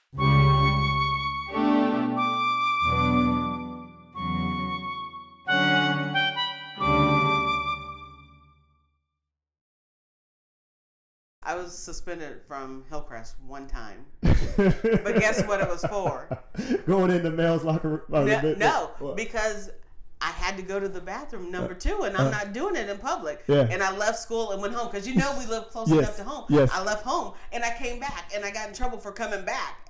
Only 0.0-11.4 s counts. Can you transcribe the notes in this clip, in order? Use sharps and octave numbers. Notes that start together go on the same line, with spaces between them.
C#2 C#3 G3 C#6
B2 A3 D4 G4
D6
E2 B2 F#3 B3 D4
E2 C#3 F#3 C#6
D3 F#3 C#4 F#5
G5
B5
D2 C#3 G3 D4 D6